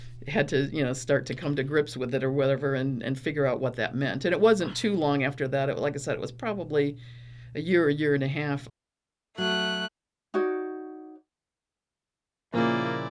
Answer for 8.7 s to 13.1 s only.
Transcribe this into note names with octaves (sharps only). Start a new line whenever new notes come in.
F#3 A3 F#6
D#4 F#4 C#5 D5
A#2 C#3 F3 A#3 E4 D5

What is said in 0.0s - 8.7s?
had to you know start to come to grips with it or whatever and, and figure out what that meant. And it wasn't too long after that. It, like I said, it was probably a year, a year and a half.